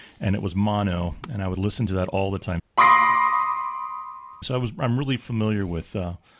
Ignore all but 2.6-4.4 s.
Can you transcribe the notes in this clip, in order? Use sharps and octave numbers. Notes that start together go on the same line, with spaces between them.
B5 C6 D6 D#6 A#6 C7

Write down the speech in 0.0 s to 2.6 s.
and it was mono, and I would listen to that all the time.